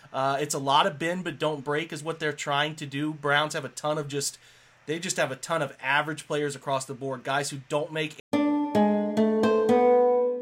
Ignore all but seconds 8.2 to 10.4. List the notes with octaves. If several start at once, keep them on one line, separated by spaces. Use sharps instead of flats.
D4
G#3
A3
C5
B3